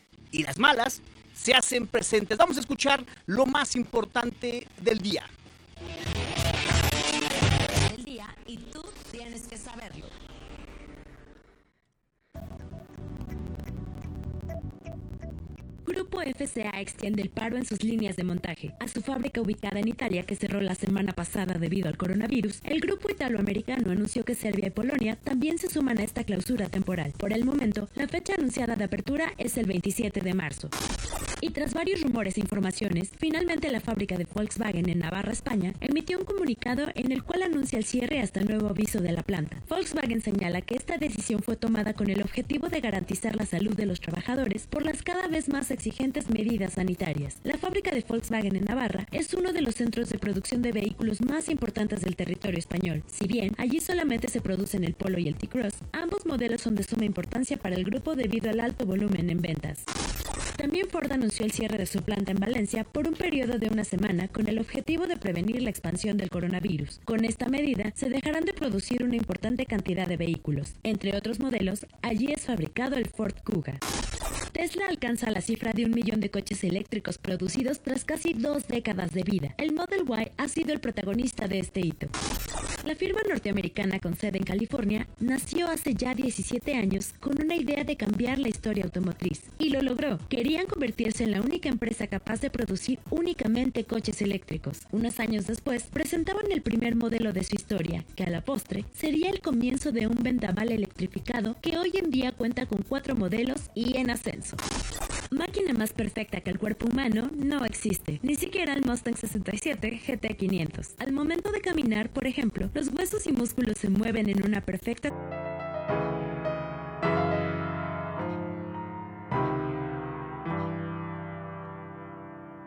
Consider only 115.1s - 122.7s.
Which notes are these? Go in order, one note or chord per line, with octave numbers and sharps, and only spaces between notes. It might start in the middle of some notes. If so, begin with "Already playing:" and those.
Already playing: F2 D3 F3
E5
E5
E5
D#5
D2 C#3 E3 D#5
D#5
F#2 C#3 E3 E5
F5
D#5
G#2 F3
A#5
C#2 C3 D#3 B5
E3
G2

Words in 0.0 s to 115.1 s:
y las malas se hacen presentes. Vamos a escuchar lo más importante del día. el día y tú tienes que saberlo. Grupo FCA extiende el paro en sus líneas de montaje. A su fábrica ubicada en Italia, que cerró la semana pasada debido al coronavirus, el grupo italoamericano anunció que Serbia y Polonia también se suman a esta clausura temporal. Por el momento, la fecha anunciada de apertura es el 27 de marzo. Y tras varios rumores e informaciones, finalmente la fábrica de Volkswagen en Navarra, España, emitió un comunicado en el cual anuncia el cierre hasta nuevo aviso de la planta. Volkswagen señala que esta decisión fue tomada con el objetivo de garantizar la salud de los trabajadores por las cada vez más exigentes medidas sanitarias. La fábrica de Volkswagen en Navarra es uno de los centros de producción de vehículos más importantes del territorio español. Si bien allí solamente se producen el Polo y el T-Cross, ambos modelos son de suma importancia para el grupo debido al alto volumen en ventas. También Ford anunció el cierre de su planta en Valencia por un periodo de una semana con el objetivo de prevenir la expansión del coronavirus. Con esta medida, se dejarán de producir una importante cantidad de vehículos. Entre otros modelos, allí es fabricado el Ford Kuga. Tesla alcanza la cifra de un millón de coches eléctricos producidos tras casi dos décadas de vida. El Model Y ha sido el protagonista de este hito. La firma norteamericana con sede en California nació hace ya 17 años con una idea de cambiar la historia automotriz y lo logró. Querían convertirse en la única empresa capaz de producir únicamente coches eléctricos. Unos años después presentaban el primer modelo de su historia, que a la postre sería el comienzo de un vendaval electrificado que hoy en día cuenta con cuatro modelos y en ascenso. Máquina más perfecta que el cuerpo humano no existe, ni siquiera el Mustang 67 GT500. Al momento de caminar, por ejemplo, los huesos y músculos se mueven en una perfecta